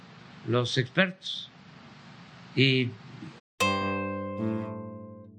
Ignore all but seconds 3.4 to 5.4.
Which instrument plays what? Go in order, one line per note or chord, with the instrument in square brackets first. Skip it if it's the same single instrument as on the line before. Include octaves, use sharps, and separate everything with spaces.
[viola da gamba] G2 [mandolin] C5
[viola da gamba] A2